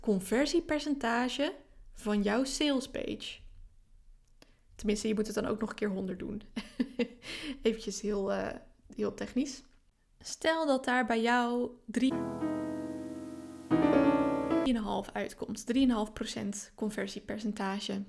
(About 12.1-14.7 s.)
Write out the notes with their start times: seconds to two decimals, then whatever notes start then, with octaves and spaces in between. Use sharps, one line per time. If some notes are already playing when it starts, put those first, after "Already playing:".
Already playing: F2 C3 E3 G#3 B3 E4
12.41 D#4
13.71 D2 C3 E3 D#4
13.82 D4
13.93 C#4
14.04 D4
14.51 E4